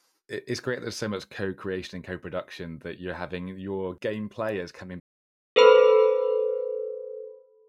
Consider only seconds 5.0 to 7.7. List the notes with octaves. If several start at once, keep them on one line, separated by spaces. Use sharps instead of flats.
A4 B4 C5 B5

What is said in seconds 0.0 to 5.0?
it's great there's so much co-creation and co-production that you're having your game players coming